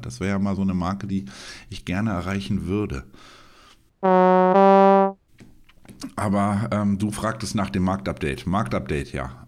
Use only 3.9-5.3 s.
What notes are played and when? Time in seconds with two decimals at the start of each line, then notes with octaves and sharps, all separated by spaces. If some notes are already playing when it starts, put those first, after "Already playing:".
4.04 F#3
4.54 G3